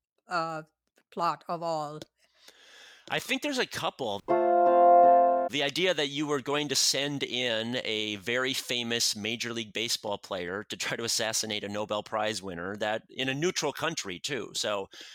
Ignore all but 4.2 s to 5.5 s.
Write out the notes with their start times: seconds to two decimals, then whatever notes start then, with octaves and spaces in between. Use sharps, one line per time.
4.28 A3 F4 C5
4.66 C4 F4 C5 F5
5.03 C4 F4 A4